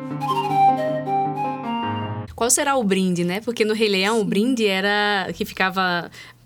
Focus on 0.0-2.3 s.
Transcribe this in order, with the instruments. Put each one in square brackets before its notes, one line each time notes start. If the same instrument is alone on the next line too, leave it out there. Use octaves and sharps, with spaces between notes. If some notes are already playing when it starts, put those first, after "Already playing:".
Already playing: [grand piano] D3 C4
D3
[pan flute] G#5
C6
[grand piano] G3 [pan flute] A#5
[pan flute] G#5
[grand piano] D3 [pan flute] G5
[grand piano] C4
[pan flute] D#5
[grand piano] D3
[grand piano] G3 [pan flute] G5
[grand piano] D3
[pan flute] G#5
[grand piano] C4
[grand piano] A#3 [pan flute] A#5
[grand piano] G#2
A#1